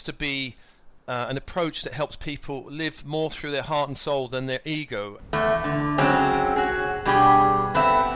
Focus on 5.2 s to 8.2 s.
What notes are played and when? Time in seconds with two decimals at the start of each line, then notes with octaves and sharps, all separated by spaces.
5.33 E2 A3
5.64 D3
5.98 C#3 F#3 G#3 C4 C#4
6.56 F#4 G#4
7.05 B2 G3 D4 G4 G#4
7.75 B3 C4 A4 E5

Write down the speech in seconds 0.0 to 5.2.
to be uh, an approach that helps people live more through their heart and soul than their ego.